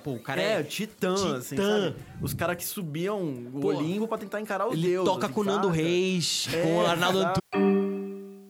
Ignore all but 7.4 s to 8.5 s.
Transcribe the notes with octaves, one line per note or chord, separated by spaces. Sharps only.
G3 D4 G4 F#5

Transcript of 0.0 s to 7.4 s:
Pô, o cara É, é. titã, assim, titã. sabe? Os caras que subiam o Pô, Olimpo pra tentar encarar os ele deuses. toca assim, com o Nando? Reis, É, com o Arnaldo exato.